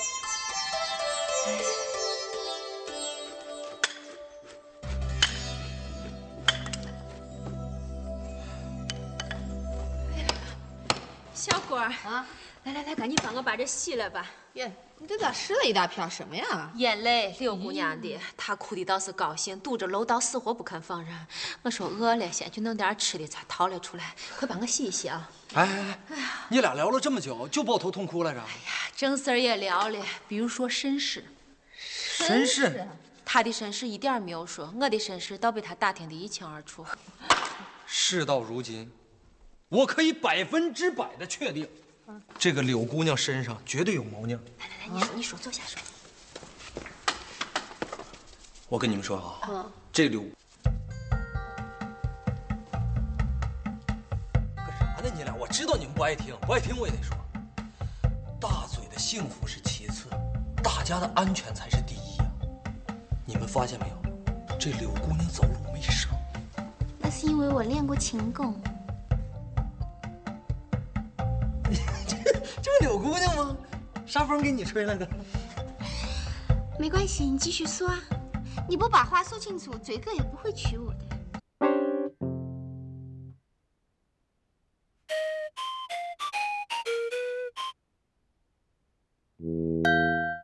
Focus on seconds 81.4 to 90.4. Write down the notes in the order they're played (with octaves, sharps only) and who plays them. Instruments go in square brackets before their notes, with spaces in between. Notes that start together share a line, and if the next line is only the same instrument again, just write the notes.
[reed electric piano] C#4 D4 G4 C5 C#5
F2 C3
[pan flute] D#5
C6
F5
D6
G#5
A#5
A#4
B4
C6
[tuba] E2
[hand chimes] F5 G6